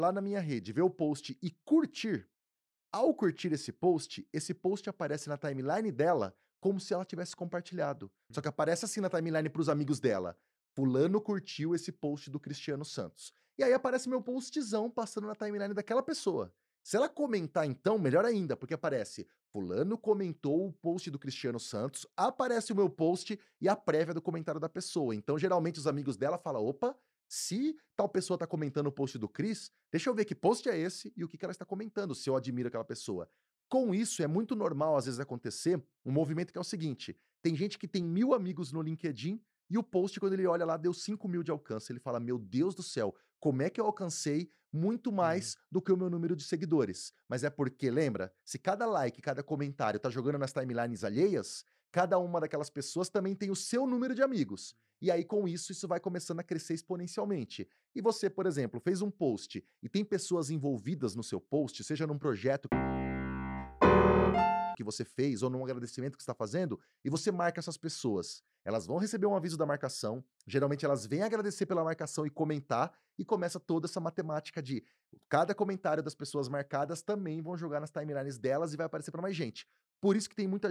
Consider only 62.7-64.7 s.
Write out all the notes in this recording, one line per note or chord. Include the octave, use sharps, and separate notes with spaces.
C2
D#1 F#3 G#4 B4 D5 C6
F5 A5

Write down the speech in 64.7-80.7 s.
que você fez ou num agradecimento que está fazendo, e você marca essas pessoas. Elas vão receber um aviso da marcação, geralmente elas vêm agradecer pela marcação e comentar, e começa toda essa matemática de cada comentário das pessoas marcadas também vão jogar nas timelines delas e vai aparecer para mais gente. Por isso que tem muita